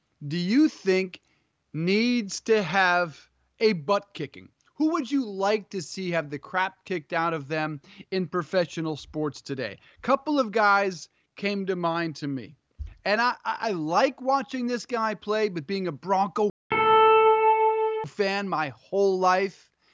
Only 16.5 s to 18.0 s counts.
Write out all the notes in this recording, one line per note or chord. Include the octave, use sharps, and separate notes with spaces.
A4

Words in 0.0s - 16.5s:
do you think needs to have a butt kicking? Who would you like to see have the crap kicked out of them in professional sports today? Couple of guys came to mind to me. And I, I like watching this guy play, but being a Bronco